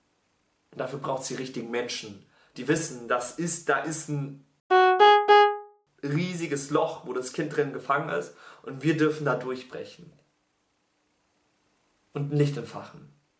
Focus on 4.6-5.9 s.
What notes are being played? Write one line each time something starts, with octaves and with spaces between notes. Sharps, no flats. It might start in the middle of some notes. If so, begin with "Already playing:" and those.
F#4
G#4
G#4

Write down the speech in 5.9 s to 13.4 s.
riesiges Loch, wo das Kind drin gefangen ist und wir dürfen da durchbrechen. Und ein Licht entfachen.